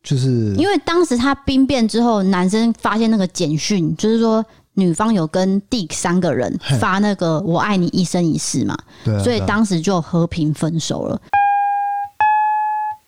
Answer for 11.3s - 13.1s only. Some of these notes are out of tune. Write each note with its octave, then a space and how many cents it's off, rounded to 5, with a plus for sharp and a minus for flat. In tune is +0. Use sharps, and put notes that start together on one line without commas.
G#5 -45
G#5 +45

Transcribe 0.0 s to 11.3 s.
就是因为当时他兵变之后，男生发现那个简讯，就是说。女方有跟第三个人发那个“我爱你一生一世”嘛，所以当时就和平分手了。